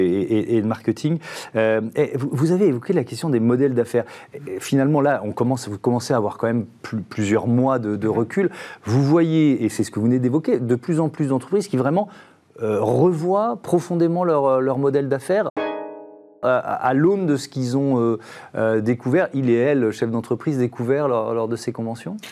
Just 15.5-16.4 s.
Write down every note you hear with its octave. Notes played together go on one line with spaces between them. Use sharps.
D4 D#4 G#4 B4 G#5 C#6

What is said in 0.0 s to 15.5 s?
et- et de marketing. Euh, vous, avez évoqué la question des modèles d'affaires. Finalement, là, on commence, vous commencez à avoir quand même plus- plusieurs mois de, de recul. Vous voyez, et c'est ce que vous venez d'évoquer, de plus en plus d'entreprises qui vraiment euh, revoient profondément leur, leur modèle d'affaires.